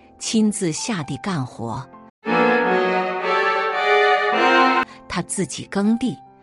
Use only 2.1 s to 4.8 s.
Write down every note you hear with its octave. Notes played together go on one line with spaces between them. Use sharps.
F3 A#3 B3 D4 A4 G#5
F#3 D#5
G4 A4 C#5 D5
G#4 D5 D#5 F#5
C4 F4 A#4 C5 F#5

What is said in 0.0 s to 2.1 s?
亲自下地干活，